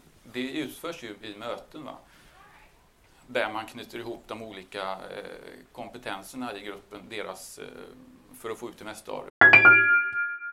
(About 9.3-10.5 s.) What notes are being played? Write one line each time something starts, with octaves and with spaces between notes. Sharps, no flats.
G#6
D7
F6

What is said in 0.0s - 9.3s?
det utförs ju i möten. Va? Där man knyter ihop de olika eh, kompetenserna i gruppen, deras, eh, för att få ut det mesta av det.